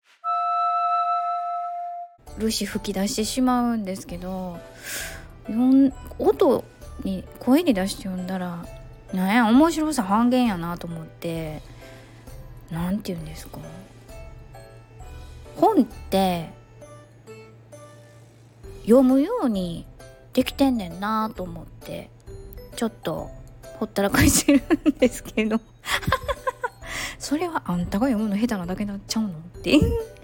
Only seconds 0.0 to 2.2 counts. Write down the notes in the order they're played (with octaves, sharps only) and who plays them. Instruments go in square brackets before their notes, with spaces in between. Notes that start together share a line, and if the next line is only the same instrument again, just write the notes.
[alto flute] F5 [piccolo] E6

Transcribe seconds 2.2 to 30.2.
るし吹き出してしまうんですけど音に声に出して読んだらなんや面白さ半減やなと思って何て言うんですか。本って読むようにできてんねんなと思ってちょっとほったらかしてるんですけど。それはあんたが読むの下手なだけになっちゃうのってい